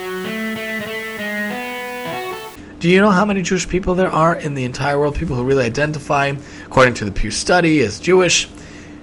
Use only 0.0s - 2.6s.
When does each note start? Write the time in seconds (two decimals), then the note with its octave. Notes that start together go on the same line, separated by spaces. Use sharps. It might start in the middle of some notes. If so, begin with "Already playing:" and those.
Already playing: F#3
0.24 A3
0.56 A3
0.80 G#3
0.86 A3
1.19 G#3
1.50 B3
2.05 E4
2.13 F#4
2.33 A4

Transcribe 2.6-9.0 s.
Do you know how many Jewish people there are in the entire world? People who really identify, according to the Pew Study, as Jewish.